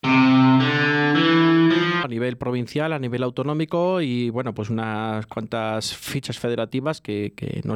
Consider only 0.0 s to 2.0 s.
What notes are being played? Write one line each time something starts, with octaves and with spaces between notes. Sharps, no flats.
C3
D3
E3
F3